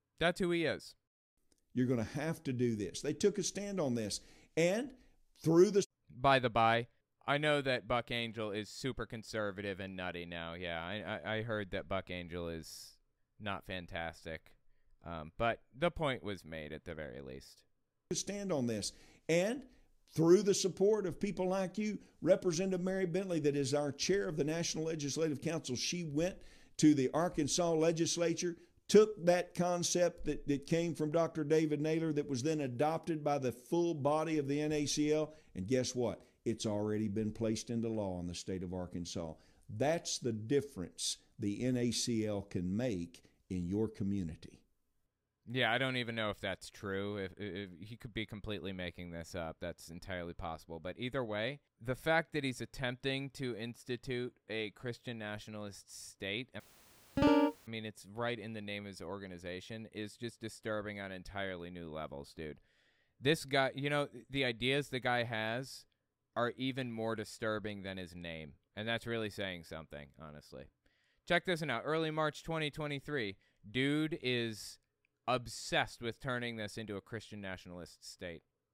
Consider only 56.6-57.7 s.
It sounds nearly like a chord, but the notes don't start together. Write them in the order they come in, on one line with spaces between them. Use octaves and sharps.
C#4 D4 A#4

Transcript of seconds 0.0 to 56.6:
That's who he is. You're going to have to do this. They took a stand on this. And through the. By the by, I know that Buck Angel is super conservative and nutty now. Yeah, I, I, I heard that Buck Angel is not fantastic. Um, but the point was made at the very least. Stand on this. And through the support of people like you, Representative Mary Bentley, that is our chair of the National Legislative Council, she went to the Arkansas legislature, took that concept that, that came from Dr. David Naylor, that was then adopted by the full body of the NACL, and guess what? It's already been placed into law in the state of Arkansas. That's the difference the NACL can make in your community. Yeah, I don't even know if that's true. If, if, he could be completely making this up, that's entirely possible. But either way, the fact that he's attempting to institute a Christian nationalist state, I